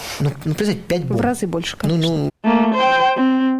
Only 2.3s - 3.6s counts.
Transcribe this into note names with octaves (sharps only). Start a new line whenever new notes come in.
A3 A#3
C5 G5
C4